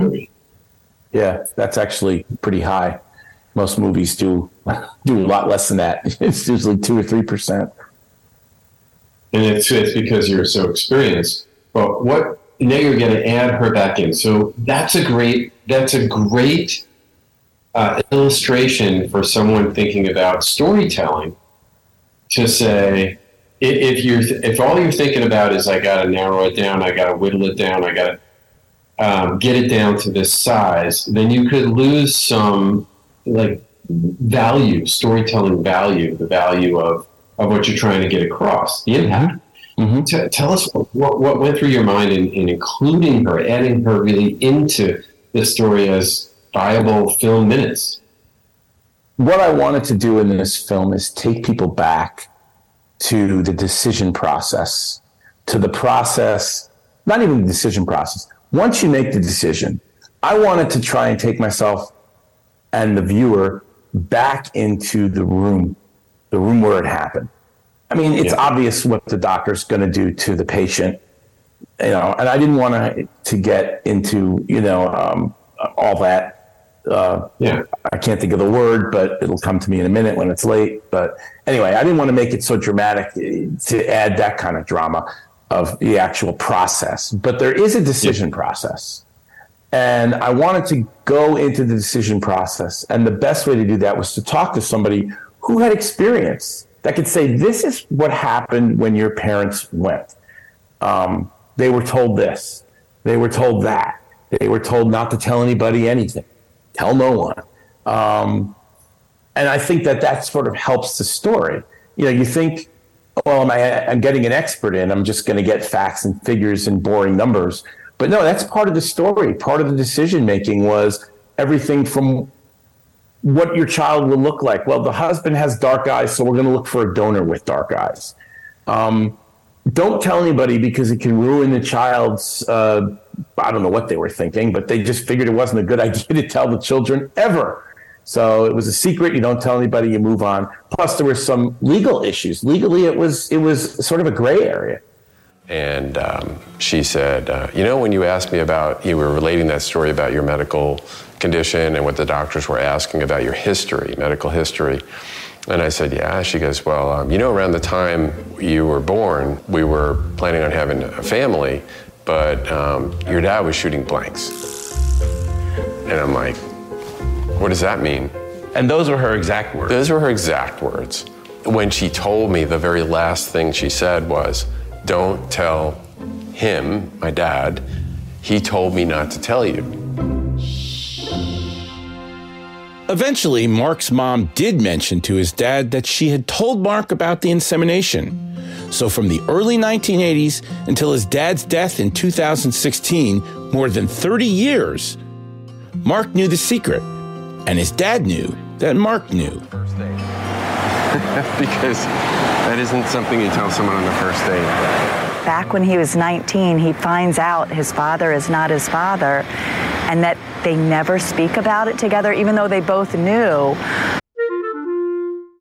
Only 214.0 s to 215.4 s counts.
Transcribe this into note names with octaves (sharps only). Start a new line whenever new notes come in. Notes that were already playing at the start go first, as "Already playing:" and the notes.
A#4
F4
A4
D4
F4